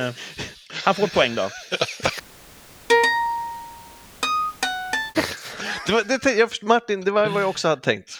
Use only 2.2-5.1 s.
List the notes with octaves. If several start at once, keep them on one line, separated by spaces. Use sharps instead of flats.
A#4
A#5
D#6
F#5
A5